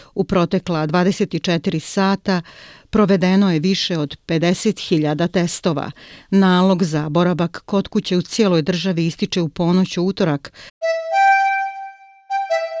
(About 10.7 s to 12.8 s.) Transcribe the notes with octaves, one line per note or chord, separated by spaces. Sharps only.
E5
G5
G5
E5